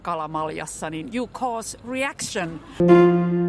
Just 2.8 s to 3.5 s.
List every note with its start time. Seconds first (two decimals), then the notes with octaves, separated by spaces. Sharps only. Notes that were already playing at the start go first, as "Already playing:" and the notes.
Already playing: F3
2.89 F4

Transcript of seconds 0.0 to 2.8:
kultakalamallassa, niin you cause reaction,